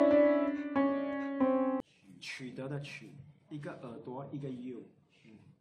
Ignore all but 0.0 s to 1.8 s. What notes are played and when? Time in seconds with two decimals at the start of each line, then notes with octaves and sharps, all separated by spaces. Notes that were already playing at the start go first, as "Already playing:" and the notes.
Already playing: C#4 D4 E4
0.11 D4
0.76 C#4
1.40 C4